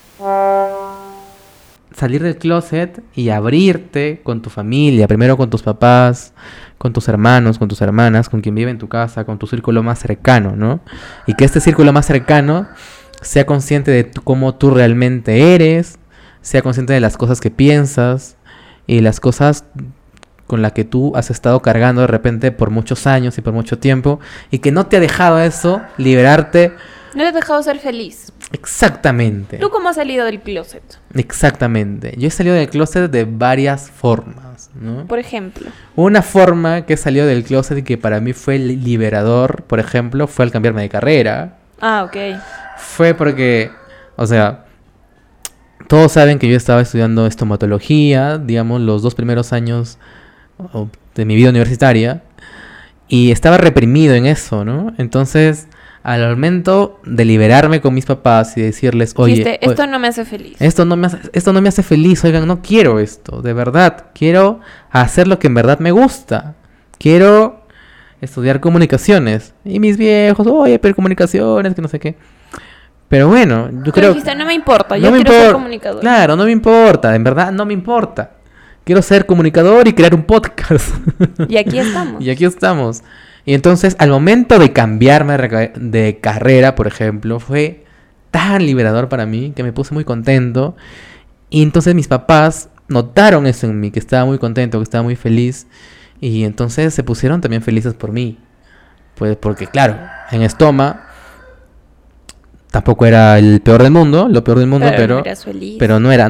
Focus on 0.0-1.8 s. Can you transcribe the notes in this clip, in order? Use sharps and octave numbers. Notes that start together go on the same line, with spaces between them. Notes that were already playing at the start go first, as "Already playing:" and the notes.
G3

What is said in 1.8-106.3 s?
salir del closet y abrirte con tu familia, primero con tus papás, con tus hermanos, con tus hermanas, con quien vive en tu casa, con tu círculo más cercano, ¿no? Y que este círculo más cercano sea consciente de tú- cómo tú realmente eres, sea consciente de las cosas que piensas y las cosas con las que tú has estado cargando de repente por muchos años y por mucho tiempo y que no te ha dejado eso liberarte No te has dejado ser feliz. exactamente. ¿Tú cómo has salido del closet? Exactamente. Yo he salido del closet de varias formas, ¿no? Por ejemplo. Una forma que salió del closet y que para mí fue li- liberador, por ejemplo, fue al cambiarme de carrera. Ah, ok. Fue porque, o sea, todos saben que yo estaba estudiando estomatología, digamos, los dos primeros años de mi vida universitaria. Y estaba reprimido en eso, ¿no? Entonces, al momento de liberarme con mis papás y decirles, oye, Dijiste, esto no me hace feliz. esto no, me hace, esto no me hace feliz, oigan, no quiero esto, de verdad. Quiero hacer lo que en verdad me gusta. Quiero estudiar comunicaciones. Y mis viejos, oye, pero comunicaciones, que no sé qué. Pero bueno, yo creo dijiste, no me importa, no yo me quiero ser comunicador. Claro, no me importa, en verdad no me importa. Quiero ser comunicador y crear un podcast. Y aquí estamos. y aquí estamos. Y entonces, al momento de cambiarme de carrera, por ejemplo, fue tan liberador para mí que me puse muy contento. Y entonces mis papás notaron eso en mí, que estaba muy contento, que estaba muy feliz. Y entonces se pusieron también felices por mí. Pues porque, claro, en Estoma tampoco era el peor del mundo, lo peor del mundo, pero, pero, no pero era,